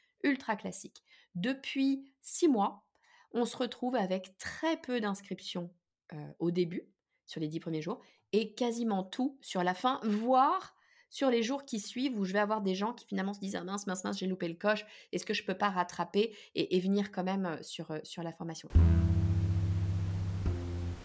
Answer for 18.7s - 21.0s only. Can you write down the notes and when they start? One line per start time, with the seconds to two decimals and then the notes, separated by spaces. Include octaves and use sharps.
18.75 E2 G2
20.46 F2